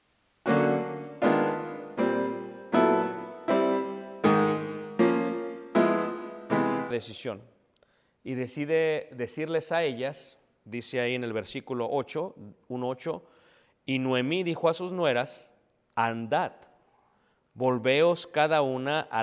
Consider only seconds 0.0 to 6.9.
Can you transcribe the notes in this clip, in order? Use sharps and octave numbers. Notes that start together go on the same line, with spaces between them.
D3 F#3 A#3 C#4 F#4
D#3 G#3 B3 D4 F4
A#2 G3 C4
A#2 F#3 B3 E4 A4
G3 C4 E4
G#2 D#3 G#3
F3 A#3 C#4
F3 G#3 B3 E4
C3 E3 G#3 B3